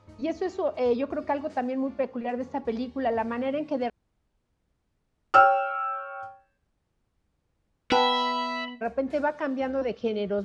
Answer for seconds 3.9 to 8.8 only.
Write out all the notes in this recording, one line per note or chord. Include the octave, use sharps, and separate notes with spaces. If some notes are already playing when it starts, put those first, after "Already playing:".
C#5 G5 E6 F6
B3 B4 E5 G5 A5 B5